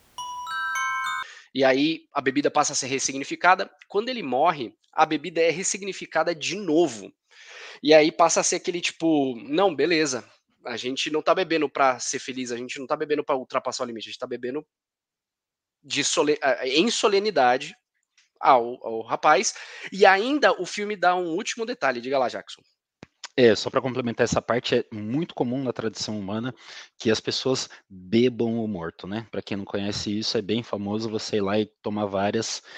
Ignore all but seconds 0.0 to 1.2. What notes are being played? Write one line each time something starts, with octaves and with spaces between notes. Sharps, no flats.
B5
E6 G6
C6 C#7
D#6 F#6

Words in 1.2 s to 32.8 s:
E aí a bebida passa a ser ressignificada. Quando ele morre, a bebida é ressignificada de novo. E aí passa a ser aquele tipo, não, beleza, a gente não tá bebendo para ser feliz, a gente não tá bebendo para ultrapassar o limite, a gente tá bebendo de sole... em solenidade ao, ao rapaz. E ainda o filme dá um último detalhe, diga lá, Jackson. É, só para complementar essa parte, é muito comum na tradição humana que as pessoas bebam o morto, né? Para quem não conhece isso, é bem famoso você ir lá e tomar várias